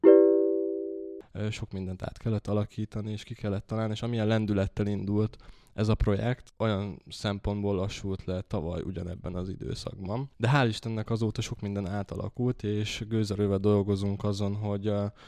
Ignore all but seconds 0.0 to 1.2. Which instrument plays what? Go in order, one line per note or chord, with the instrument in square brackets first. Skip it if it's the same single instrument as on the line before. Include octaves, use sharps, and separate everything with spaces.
[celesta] E4 G4 B4 D5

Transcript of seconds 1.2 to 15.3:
Sok mindent át kellett alakítani, és ki kellett találni, és amilyen lendülettel indult, ez a projekt olyan szempontból lassult le tavaly ugyanebben az időszakban. De hál' Istennek azóta sok minden átalakult, és gőzerővel dolgozunk azon, hogy a,